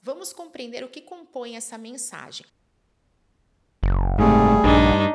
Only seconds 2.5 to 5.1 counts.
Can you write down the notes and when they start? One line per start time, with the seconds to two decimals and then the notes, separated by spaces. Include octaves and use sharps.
3.83 F#1
4.19 G#2 C3 G3 A3 G#4
4.64 A#1 G2 D4 D#4